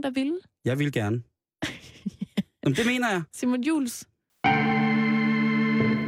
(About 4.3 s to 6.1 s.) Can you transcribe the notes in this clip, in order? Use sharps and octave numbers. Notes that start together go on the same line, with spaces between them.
D3 A3 F#5 G5 A#5 C6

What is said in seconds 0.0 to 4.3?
der vil. Jeg vil gerne. Jamen, det mener jeg. Simon Jules